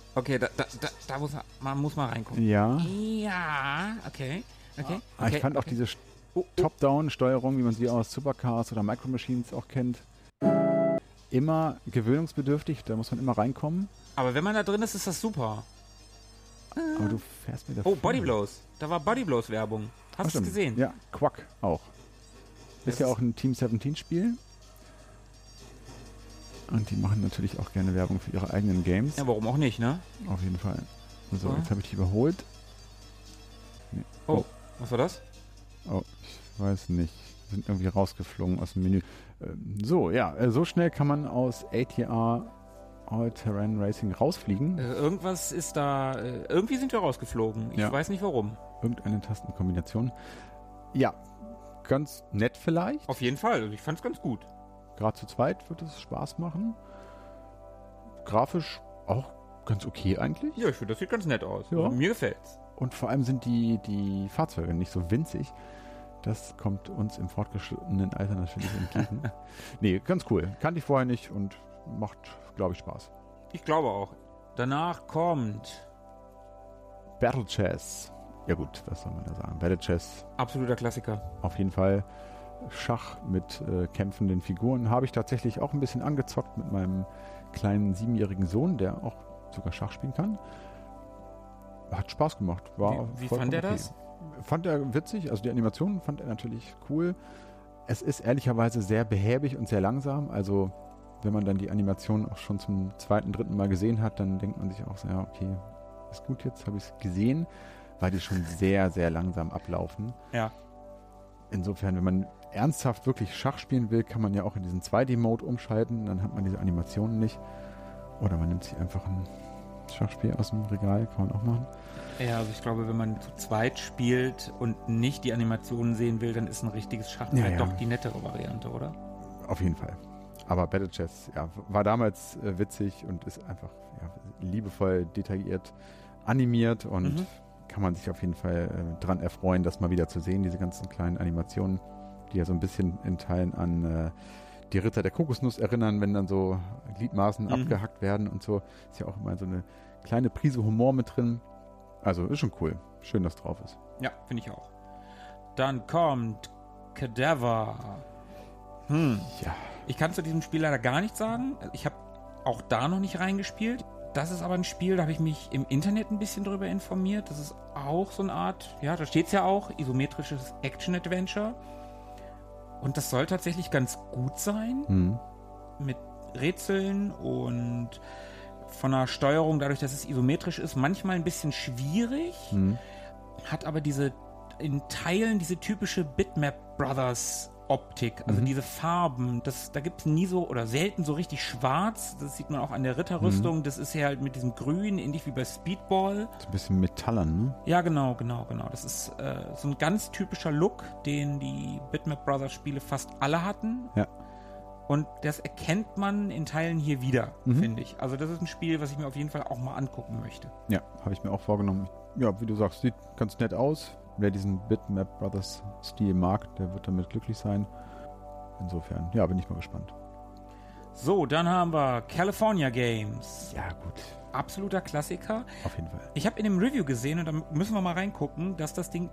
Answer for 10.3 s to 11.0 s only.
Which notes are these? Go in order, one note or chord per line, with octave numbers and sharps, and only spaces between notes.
C#3 E3 G3 E5